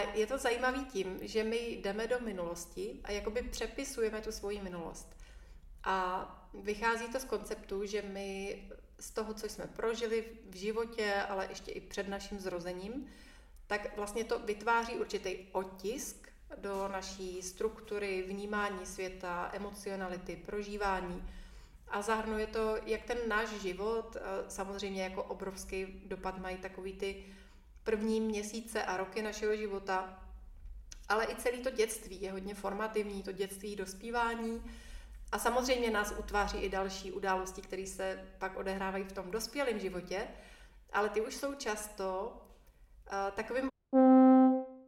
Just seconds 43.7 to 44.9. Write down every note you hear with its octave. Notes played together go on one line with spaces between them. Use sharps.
C4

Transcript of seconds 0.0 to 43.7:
je to zajímavé tím, že my jdeme do minulosti a jakoby přepisujeme tu svoji minulost. A vychází to z konceptu, že my z toho, co jsme prožili v životě, ale ještě i před naším zrozením, tak vlastně to vytváří určitý otisk do naší struktury, vnímání světa, emocionality, prožívání. A zahrnuje to, jak ten náš život, samozřejmě jako obrovský dopad mají takový ty první měsíce a roky našeho života, ale i celé to dětství je hodně formativní, to dětství dospívání. A samozřejmě nás utváří i další události, které se pak odehrávají v tom dospělém životě, ale ty už jsou často takovým